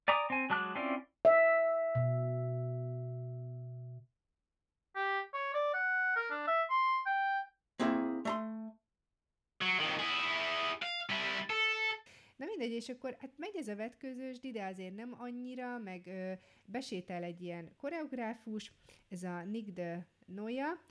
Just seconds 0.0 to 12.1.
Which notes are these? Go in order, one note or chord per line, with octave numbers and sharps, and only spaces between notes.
D5 G#5 A#5 D6 D#6
C4 G#5
F#3 G#3 A5 D6 F#6
C4 C#4 E4 F4 D5
E5
B2
G4
C#5
D5
F#5
A#4
D4
E5
C6
G5
A#3 C4 E4 G#4
A3 A#5 C6
F#3
F2 D#3
E4 G#4
F5
G3 E4
A4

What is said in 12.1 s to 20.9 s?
Na mindegy, és akkor hát megy ez a vetközős, de azért nem annyira, meg ö, besétál egy ilyen koreográfus, ez a Nick de Noia,